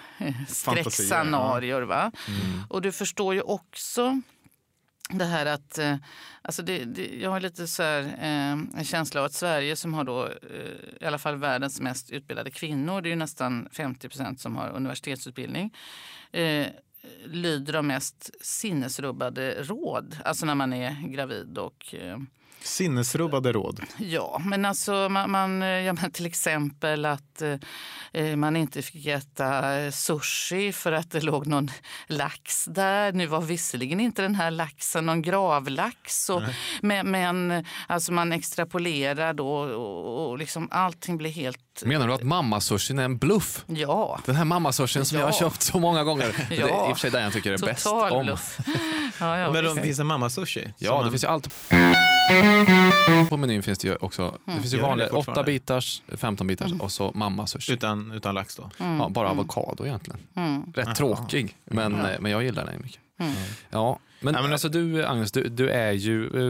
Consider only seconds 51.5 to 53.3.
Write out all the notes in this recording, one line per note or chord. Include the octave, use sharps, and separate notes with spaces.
F2
F#5
F#3
G#3
F#3
D5
E3